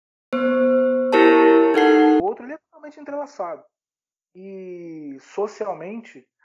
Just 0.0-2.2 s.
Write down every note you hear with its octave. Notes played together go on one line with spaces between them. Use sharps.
B3 C5
E4 G4 A#4 C#5 A5
D#4 A4 F#5 C7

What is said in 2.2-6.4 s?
outro, ele é totalmente entrelaçado. E socialmente,